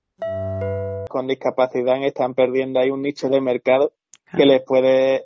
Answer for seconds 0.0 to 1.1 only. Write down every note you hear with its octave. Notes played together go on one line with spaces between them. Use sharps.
G2 E5
B4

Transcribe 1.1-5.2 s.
con discapacidad están perdiendo ahí un nicho de mercado que les puede